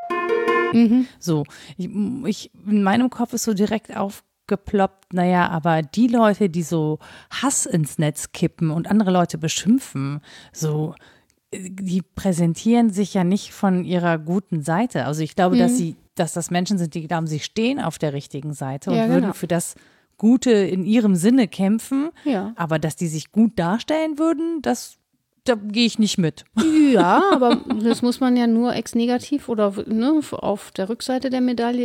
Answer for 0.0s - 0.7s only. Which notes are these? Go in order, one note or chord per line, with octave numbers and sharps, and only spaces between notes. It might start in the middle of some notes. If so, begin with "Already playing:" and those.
Already playing: F5
F4
A#4
F4